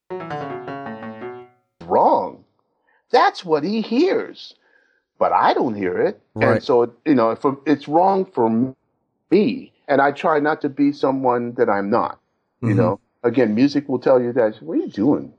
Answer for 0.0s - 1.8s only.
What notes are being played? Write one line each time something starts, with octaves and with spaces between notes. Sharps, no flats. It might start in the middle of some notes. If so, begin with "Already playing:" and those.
F#3
E3
D3
C#3
B2
C#3
A2
A2
B2